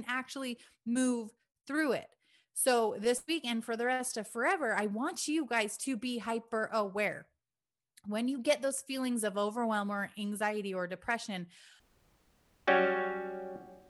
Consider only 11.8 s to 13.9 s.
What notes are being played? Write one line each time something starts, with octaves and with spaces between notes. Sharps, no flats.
F#3 G3 C#4 F#4